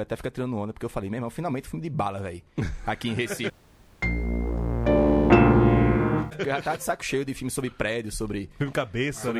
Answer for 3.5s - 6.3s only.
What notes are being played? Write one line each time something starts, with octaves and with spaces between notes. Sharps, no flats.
A#1 C7
D2 D5
C#2 A#2 E7
D#3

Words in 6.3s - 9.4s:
Porque eu já tá de saco cheio de filme sobre prédio, sobre Filme cabeça, sobre